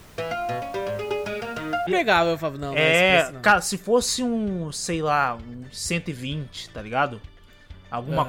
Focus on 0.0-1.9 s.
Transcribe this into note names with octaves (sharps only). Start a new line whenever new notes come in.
E3
F4
B2
C#4
G3
G#2
G#4
G#4
G#3
A#3
D#3
F5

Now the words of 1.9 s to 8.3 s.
me pegava, eu falava, não, é, não cara, se fosse um, sei lá, um 120, tá ligado? Alguma uhum.